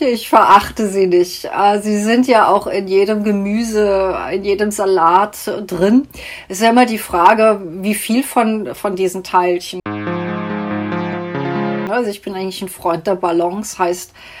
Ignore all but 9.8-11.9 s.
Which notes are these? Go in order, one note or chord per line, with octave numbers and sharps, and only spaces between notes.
G#2
F3
G#3
G#3
G#2
F3
F3
C#3
F4
G#3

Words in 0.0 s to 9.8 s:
Ich verachte sie nicht. Äh, sie sind ja auch in jedem Gemüse, in jedem Salat drin. Es ist ja immer die Frage, wie viel von, von diesen Teilchen.